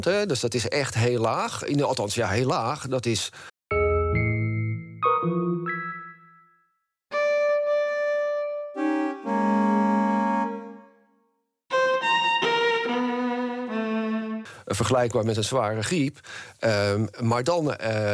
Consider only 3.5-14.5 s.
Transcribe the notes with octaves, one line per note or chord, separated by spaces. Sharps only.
B1 E2 G#4 D#5 E6 C#7
A2 E3 C7 C#7
A#4 B4 C#6 D#6
E3 F3 F4
E6 G#6 B6
D5
D5
C#4 D#4 G4
G#3 A#3 C#4
C5
A#5
A#4
B3
A3